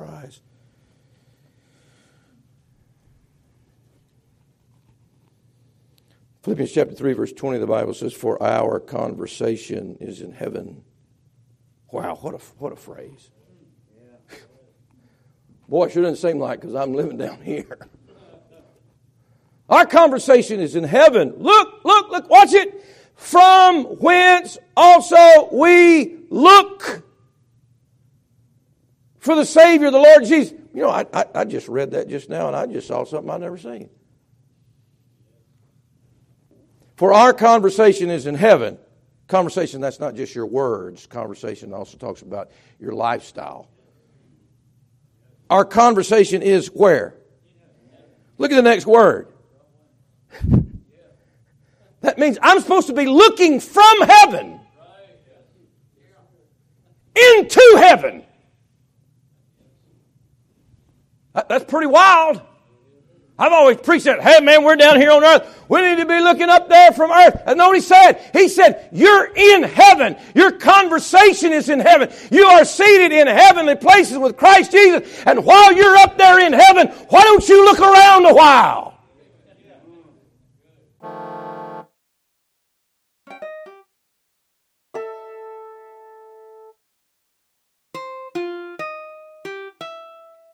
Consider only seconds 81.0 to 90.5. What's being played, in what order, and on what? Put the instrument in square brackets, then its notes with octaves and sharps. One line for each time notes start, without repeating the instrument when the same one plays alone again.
[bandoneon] D#3 F3 A3
[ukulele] C#4 G5
D#5
G4
[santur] A4 E5
[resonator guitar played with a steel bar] C5
F4
D#5
G4
E5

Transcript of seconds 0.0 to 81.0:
eyes. Philippians chapter 3, verse 20, the Bible says, For our conversation is in heaven Wow, what a, what a phrase. Boy, it sure doesn't seem like because I'm living down here. Our conversation is in heaven. Look, look, look, watch it. from whence also we look for the Savior, the Lord Jesus. You know, I, I, I just read that just now and I just saw something I'd never seen. For our conversation is in heaven. Conversation, that's not just your words. Conversation also talks about your lifestyle. Our conversation is where? Look at the next word. That means I'm supposed to be looking from heaven into heaven. That's pretty wild. I've always preached that. Hey, man, we're down here on earth. We need to be looking up there from earth. And know what he said? He said, You're in heaven. Your conversation is in heaven. You are seated in heavenly places with Christ Jesus. And while you're up there in heaven, why don't you look around a while?